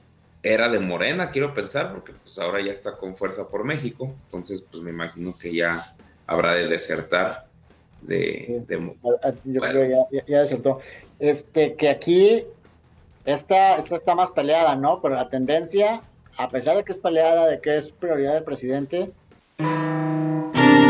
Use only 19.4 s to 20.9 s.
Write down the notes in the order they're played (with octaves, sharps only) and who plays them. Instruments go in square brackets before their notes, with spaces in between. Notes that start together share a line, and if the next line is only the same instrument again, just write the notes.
[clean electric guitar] D#3 B4
[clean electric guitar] E2 [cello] C3 D4 [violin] A#4 A#6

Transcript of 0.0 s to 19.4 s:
era de Morena, quiero pensar, porque pues ahora ya está con Fuerza por México, entonces pues me imagino que ya habrá de desertar de, Yo creo que ya, desertó. Este, que aquí esta, esta está más peleada, ¿no? Pero la tendencia, a pesar de que es peleada, de que es prioridad del presidente,